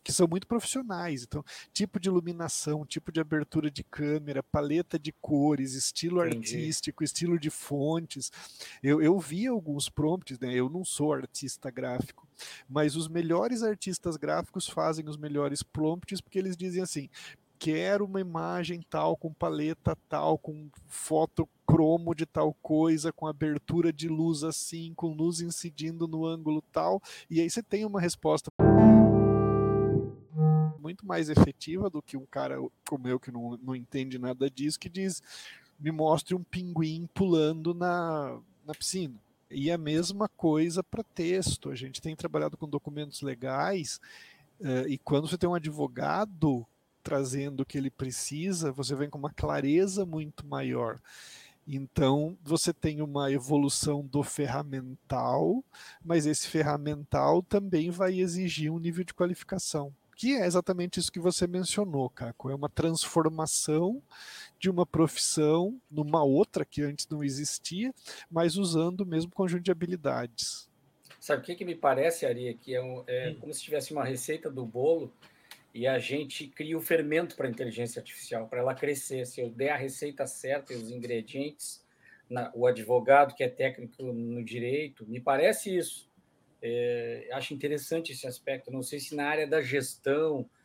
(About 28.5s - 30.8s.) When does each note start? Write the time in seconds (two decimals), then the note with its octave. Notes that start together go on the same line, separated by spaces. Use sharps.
28.59 D2 A2 G3
28.77 A3
29.10 G4
30.32 D#3